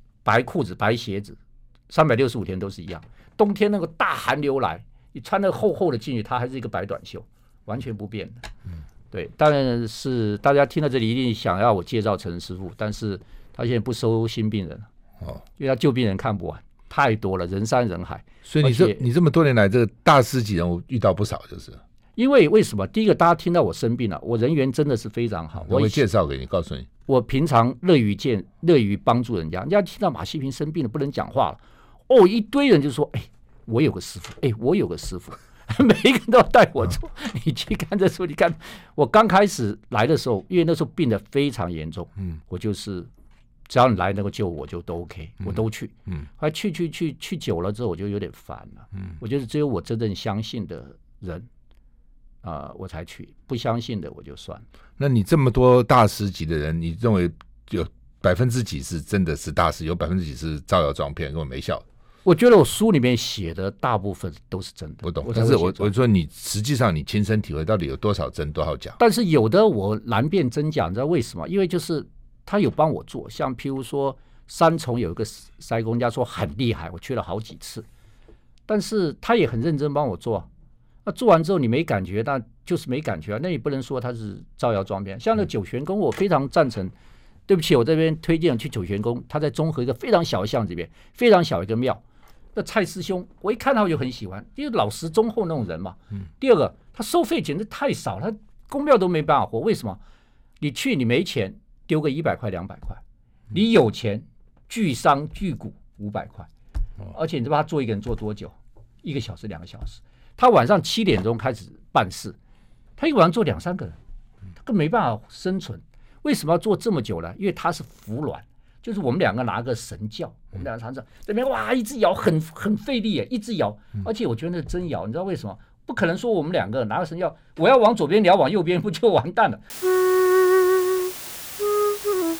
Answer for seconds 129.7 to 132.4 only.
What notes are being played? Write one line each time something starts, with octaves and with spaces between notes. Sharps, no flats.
F#4
G#4
G#4
F#4
E4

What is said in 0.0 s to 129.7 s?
白裤子、白鞋子，三百六十五天都是一样。冬天那个大寒流来，你穿那厚厚的进去，它还是一个白短袖，完全不变的。嗯，对。当然是大家听到这里一定想要我介绍陈师傅，但是他现在不收新病人哦，因为他旧病人看不完，太多了，人山人海。所以你这你这么多年来，这个大师级人物遇到不少，就是。因为为什么？第一个，大家听到我生病了，我人缘真的是非常好。我会介绍给你，告诉你，我平常乐于见，乐于帮助人家。人家听到马西平生病了，不能讲话了，哦，一堆人就说：“哎，我有个师傅，哎，我有个师傅，每一个人都要带我做。嗯”你去看这书，你看我刚开始来的时候，因为那时候病得非常严重，嗯，我就是 只要你来能够救我就都 OK，我都去，嗯，后来去去去去久了之后，我就有点烦了，嗯，我觉得只有我真正相信的人。啊、呃，我才去，不相信的我就算。那你这么多大师级的人，你认为有百分之几是真的是大师，有百分之几是造谣撞骗，根本没效？我觉得我书里面写的大部分都是真的。我懂，但是我我说你实际上你亲身体会到底有多少真多少假？但是有的我难辨真假，你知道为什么？因为就是他有帮我做，像譬如说三重有一个塞公家说很厉害，我去了好几次，但是他也很认真帮我做。那做完之后你没感觉，那就是没感觉啊。那也不能说他是造谣装骗。像那九玄宫，我非常赞成。对不起，我这边推荐去九玄宫，他在中和一个非常小的巷子里面，非常小一个庙。那蔡师兄，我一看他我就很喜欢，因为老实忠厚那种人嘛。第二个，他收费简直太少，他宫庙都没办法活。为什么？你去你没钱，丢个一百块两百块；你有钱，巨商巨贾五百块。而且你知道他做一个人做多久？一个小时两个小时。他晚上七点钟开始办事，他一晚上做两三个人，他更没办法生存。为什么要做这么久呢？因为他是服软，就是我们两个拿个神教，我们两个常常这边哇一直摇，很很费力，一直摇。而且我觉得那是真摇，你知道为什么？不可能说我们两个拿个神教，我要往左边，你要往右边，不就完蛋了？